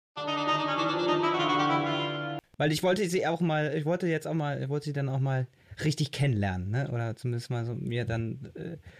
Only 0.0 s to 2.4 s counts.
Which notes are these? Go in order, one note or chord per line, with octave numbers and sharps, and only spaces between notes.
D3 D4
D#4
D4
D#3 D#4
D4
C#4
E3 D4
D4
F3
D4
D#3 D#4
E4
F#4
D3 F4
F#4
D3
G4
E3 E4
F4